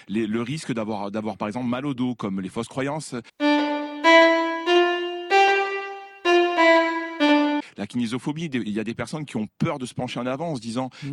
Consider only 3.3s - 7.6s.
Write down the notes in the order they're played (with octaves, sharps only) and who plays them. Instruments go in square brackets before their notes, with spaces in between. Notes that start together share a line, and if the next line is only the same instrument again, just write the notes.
[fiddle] D4
E4
F4
G4
F4
E4
D4